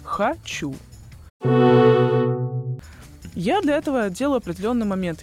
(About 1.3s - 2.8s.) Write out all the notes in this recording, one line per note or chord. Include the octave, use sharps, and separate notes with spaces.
C3 B3 F#4 A4
B2